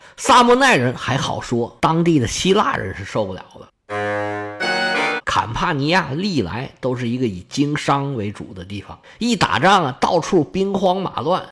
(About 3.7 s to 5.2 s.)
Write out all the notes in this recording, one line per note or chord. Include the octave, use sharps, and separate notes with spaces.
G#2
A#2 D#3 F#3 F#5
D3 D#3 A#3 A4 B4 D5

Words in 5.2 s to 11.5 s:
坎帕尼亚历来都是一个以经商为主的地方，一打仗啊，到处兵荒马乱。